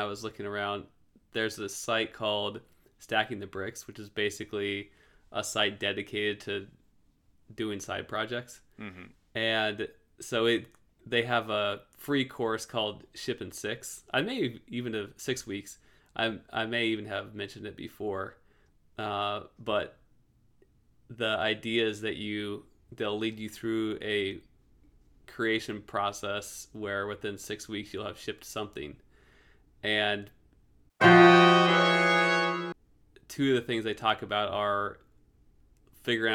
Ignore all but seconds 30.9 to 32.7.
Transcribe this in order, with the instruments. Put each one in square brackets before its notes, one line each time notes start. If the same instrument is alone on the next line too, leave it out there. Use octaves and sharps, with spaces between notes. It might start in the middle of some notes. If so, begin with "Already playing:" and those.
[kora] F3 C5 [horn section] F#4 G4 D#5
[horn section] E3 G#4 C#5